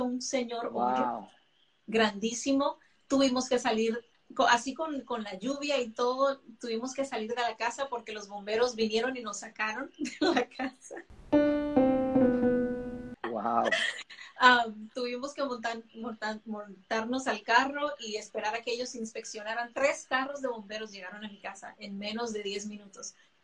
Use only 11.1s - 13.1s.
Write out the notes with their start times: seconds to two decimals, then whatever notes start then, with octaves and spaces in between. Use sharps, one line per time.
11.33 D4
11.76 C4
12.15 C4
12.21 B3
12.42 B3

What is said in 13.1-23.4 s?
Wow. tuvimos que montar, montarnos al carro y esperar a que ellos inspeccionaran. Tres carros de bomberos llegaron a mi casa en menos de 10 minutos.